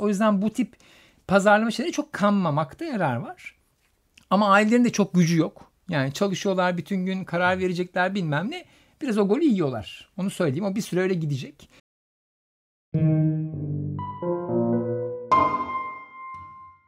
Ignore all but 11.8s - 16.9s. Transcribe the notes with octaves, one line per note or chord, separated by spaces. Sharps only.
D#3
G1
B5
F3
A#2
B4
C6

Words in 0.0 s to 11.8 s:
O yüzden bu tip pazarlama şeyleri çok kanmamakta yarar var. Ama ailelerin de çok gücü yok. Yani çalışıyorlar bütün gün karar verecekler bilmem ne. Biraz o golü yiyorlar. Onu söyleyeyim. O bir süre öyle gidecek.